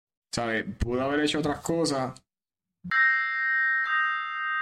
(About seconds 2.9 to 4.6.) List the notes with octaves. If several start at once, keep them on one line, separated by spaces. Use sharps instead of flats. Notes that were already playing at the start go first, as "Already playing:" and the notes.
E6 G6 G#6 A#6 C7
D#6 G6 A#6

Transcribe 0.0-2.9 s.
¿sabes? Pude haber hecho otras cosas,